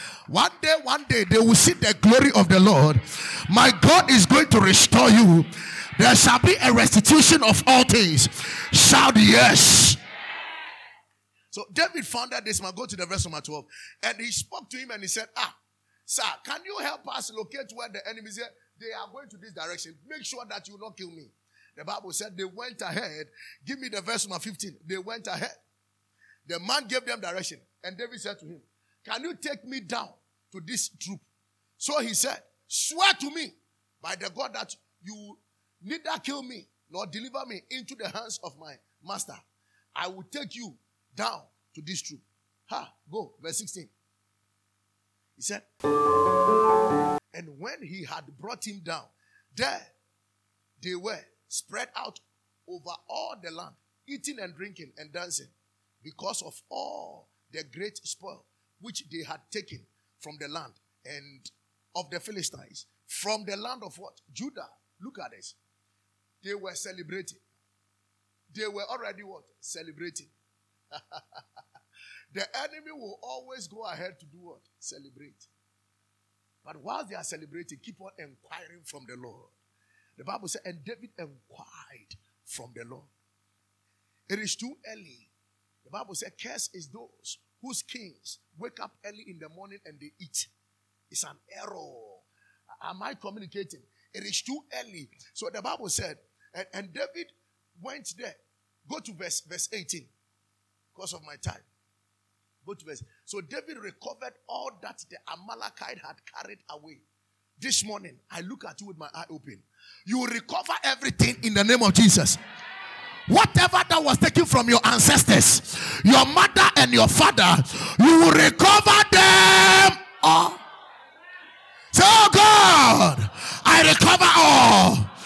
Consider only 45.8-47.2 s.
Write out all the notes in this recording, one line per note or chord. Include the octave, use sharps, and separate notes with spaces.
D3 D6
D6
F#2 C6
C6
F#3 D6
C6
A3 D6
D6
A5
F#3 G5
F#5
D3
F#5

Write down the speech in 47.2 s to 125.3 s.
and when he had brought him down, there they were spread out over all the land, eating and drinking and dancing, because of all the great spoil which they had taken from the land and of the Philistines, from the land of what? Judah. Look at this. They were celebrating. they were already what? Celebrating. the enemy will always go ahead to do what? Celebrate. But while they are celebrating, keep on inquiring from the Lord. The Bible says, and David inquired from the Lord. It is too early. The Bible says, curse is those whose kings wake up early in the morning and they eat. It's an error. Am I communicating? It is too early. So the Bible said, and, and David went there. Go to verse, verse 18 because of my time. Go to verse. So David recovered all that the Amalekite had carried away. This morning, I look at you with my eye open. You recover everything in the name of Jesus. Whatever that was taken from your ancestors, your mother and your father, you will recover them all. So, oh God, I recover all.